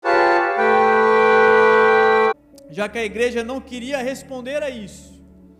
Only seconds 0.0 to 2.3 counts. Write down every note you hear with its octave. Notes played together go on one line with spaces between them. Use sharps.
F4 G4 G#4 B4 C#5 A5
A3 G4 B4 G5